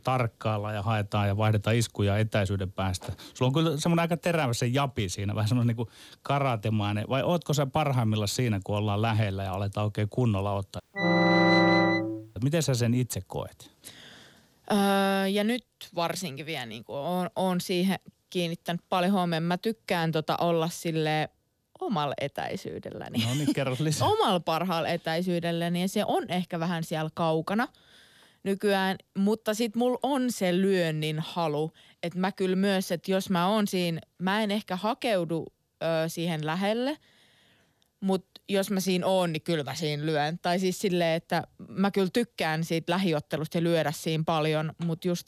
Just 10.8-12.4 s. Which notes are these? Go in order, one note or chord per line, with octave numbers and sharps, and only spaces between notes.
A2 F3 G3 B6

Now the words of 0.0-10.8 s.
tarkkaillaan ja haetaan ja vaihdetaan iskuja etäisyyden päästä. Sulla on kyllä semmoinen aika terävä se japi siinä, vähän semmoinen niin karatemainen. Vai ootko sä parhaimmilla siinä, kun ollaan lähellä ja aletaan oikein kunnolla ottaa?